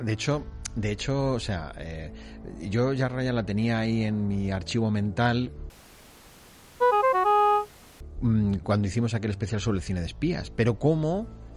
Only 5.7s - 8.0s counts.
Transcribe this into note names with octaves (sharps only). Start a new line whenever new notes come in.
B4
G#4
C5
F#4
G#4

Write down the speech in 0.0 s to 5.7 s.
De hecho, de hecho, o sea, eh, yo ya Ryan la tenía ahí en mi archivo mental